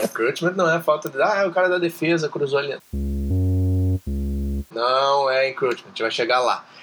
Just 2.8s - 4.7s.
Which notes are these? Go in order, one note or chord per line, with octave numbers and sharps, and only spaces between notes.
C#2
F#2
C#2